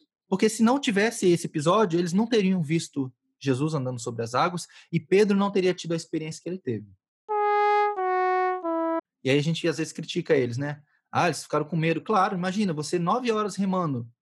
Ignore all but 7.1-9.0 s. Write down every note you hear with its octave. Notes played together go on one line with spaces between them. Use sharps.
G#4
F#4
E4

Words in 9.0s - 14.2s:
E aí a gente às vezes critica eles, né? Ah, eles ficaram com medo. Claro, imagina, você nove horas remando